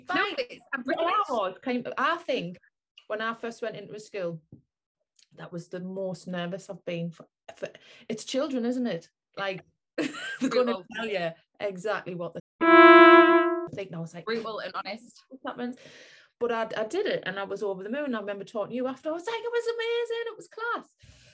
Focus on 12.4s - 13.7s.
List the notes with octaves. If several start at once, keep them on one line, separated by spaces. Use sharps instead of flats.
E4 F4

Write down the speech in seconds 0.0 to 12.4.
fine. No, it's, I'm I was kind of- I think when I first went into a school, that was the most nervous I've been for, for it's children, isn't it? Like they're going to tell you exactly what they